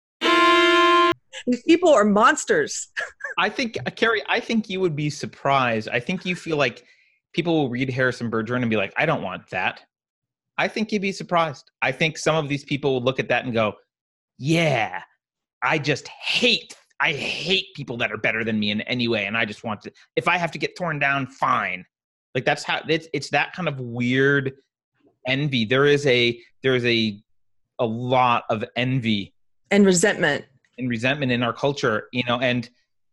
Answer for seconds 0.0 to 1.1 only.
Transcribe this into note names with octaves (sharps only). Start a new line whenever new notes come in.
E4 F4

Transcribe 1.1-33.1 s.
these people are monsters I think, uh, Keri, I think you would be surprised. I think you feel like people will read Harrison Bergeron and be like, I don't want that. I think you'd be surprised. I think some of these people will look at that and go, Yeah, I just hate, I hate people that are better than me in any way. And I just want to, if I have to get torn down, fine. Like that's how it's, it's that kind of weird envy. There is a, there is a, a lot of envy and resentment and resentment in our culture, you know, and